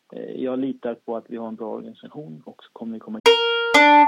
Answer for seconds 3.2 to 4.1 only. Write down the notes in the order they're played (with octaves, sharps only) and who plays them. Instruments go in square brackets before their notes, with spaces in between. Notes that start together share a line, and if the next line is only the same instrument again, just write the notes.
[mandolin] A#4
D4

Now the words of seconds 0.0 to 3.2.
eh, jag litar på att vi har en bra organisation och så kommer vi komma